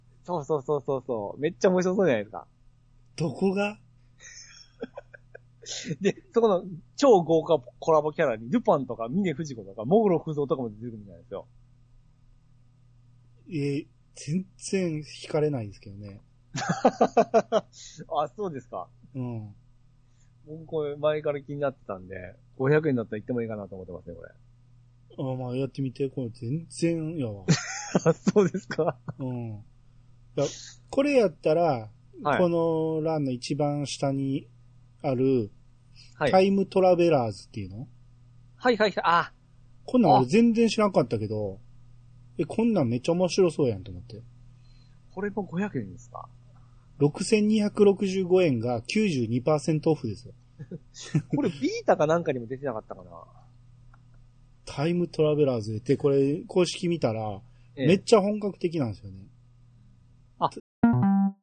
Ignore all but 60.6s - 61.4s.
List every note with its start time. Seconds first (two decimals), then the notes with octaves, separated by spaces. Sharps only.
60.83 A#3
60.93 B2
61.02 G3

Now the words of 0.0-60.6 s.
そうそうそうそうそう。めっちゃ面白そうじゃないですか。どこが？で、そこの超豪華コラボキャラに、ルパンとか、峰不二子とか、モグロ不蔵とかも出てくるみたいですよ。えー全然惹かれないですけどね。あ、そうですか。うん。僕これ前から気になってたんで、500円だったら行ってもいいかなと思ってますね、これ。あまあ、やってみて。これ全然やそうですか。うん。いや、これやったら、はいこの欄の一番下にある、はい。タイムトラベラーズっていうの？はいはいはい。あ、こんなん俺全然知らんかったけど、え、こんなんめっちゃ面白そうやんと思って。これも500円ですか？6265円が92%オフですよ。これビータかなんかにも出てなかったかな？タイムトラベラーズって、これ公式見たら、ええめっちゃ本格的なんですよね。